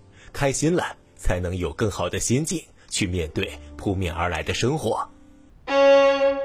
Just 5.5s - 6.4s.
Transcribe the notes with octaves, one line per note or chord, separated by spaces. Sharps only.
C#4 C#5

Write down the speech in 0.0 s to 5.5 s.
开心了才能有更好的心境去面对扑面而来的生活。